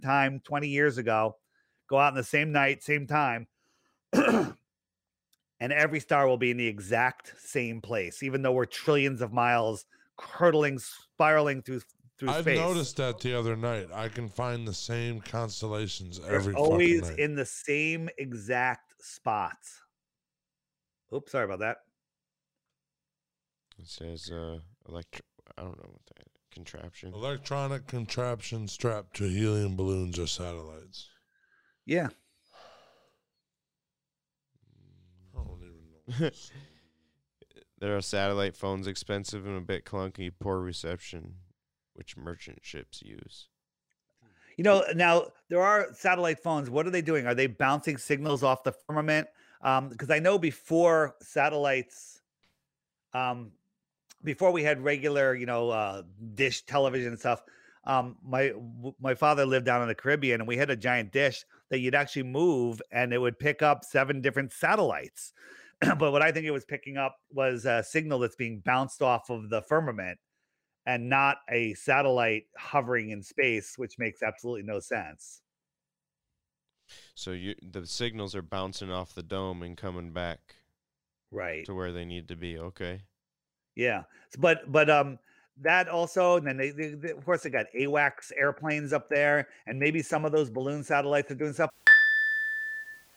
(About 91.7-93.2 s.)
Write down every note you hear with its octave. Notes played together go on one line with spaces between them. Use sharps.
A6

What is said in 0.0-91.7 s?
time 20 years ago, go out on the same night, same time. and every star will be in the exact same place, even though we're trillions of miles hurtling, spiraling through through I've space. noticed that the other night. I can find the same constellations They're every always night. in the same exact spots. Oops, sorry about that. It says uh, electro. I don't know what that contraption. Electronic contraption strapped to helium balloons or satellites. Yeah. I don't even know. what this is. There are satellite phones expensive and a bit clunky, poor reception, which merchant ships use. You know, now there are satellite phones. What are they doing? Are they bouncing signals off the firmament? Um, because I know before satellites, um, before we had regular, you know, uh, dish television and stuff, um, my w- my father lived down in the Caribbean, and we had a giant dish that you'd actually move, and it would pick up seven different satellites. but what I think it was picking up was a signal that's being bounced off of the firmament and not a satellite hovering in space, which makes absolutely no sense. So you the signals are bouncing off the dome and coming back Right. to where they need to be. Okay. Yeah. But but um that also, and then they, they, they- of course they got AWACS airplanes up there, and maybe some of those balloon satellites are doing stuff.